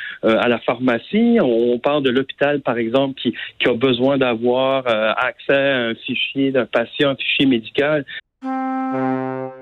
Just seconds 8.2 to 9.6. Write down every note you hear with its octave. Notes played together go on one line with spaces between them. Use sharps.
C4
C3